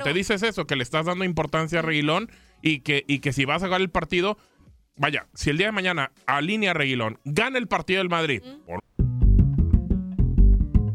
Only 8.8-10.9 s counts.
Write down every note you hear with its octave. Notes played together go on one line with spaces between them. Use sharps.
B2
G1
C#3
E2
F3
F#3
E1
G1
D3
G#2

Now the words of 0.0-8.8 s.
que te dice es eso, que le estás dando importancia a Reguilón y que, y que si vas a ganar el partido, vaya, si el día de mañana alinea a Reguilón, gana el partido del Madrid, por